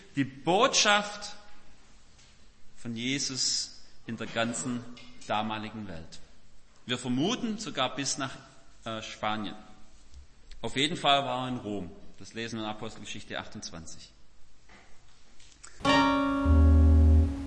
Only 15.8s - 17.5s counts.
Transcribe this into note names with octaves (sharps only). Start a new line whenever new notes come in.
C#4 D5 A#5
D#2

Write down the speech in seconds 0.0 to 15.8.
die Botschaft von Jesus in der ganzen damaligen Welt. Wir vermuten sogar bis nach äh, Spanien. Auf jeden Fall war er in Rom. Das lesen wir in Apostelgeschichte 28.